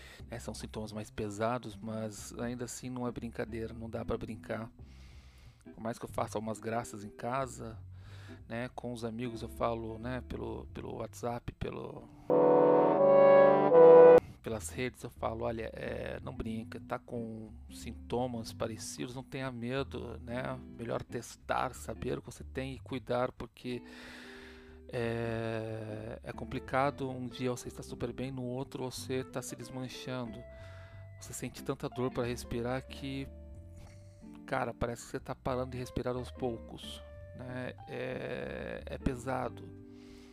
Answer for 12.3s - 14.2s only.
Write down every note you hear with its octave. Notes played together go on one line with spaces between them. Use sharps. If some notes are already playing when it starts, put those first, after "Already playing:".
Already playing: E2 D3 F#3 B4
D2 D3 G3 C#5
F#2 E3 G3 B4